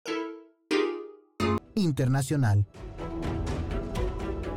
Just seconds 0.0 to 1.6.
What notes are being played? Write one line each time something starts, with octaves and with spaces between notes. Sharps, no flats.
E4 A4 A#4
D#4 F4 G4 G#4 A#4
F#2 A3 F4 G#4 D#6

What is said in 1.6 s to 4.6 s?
Internacional.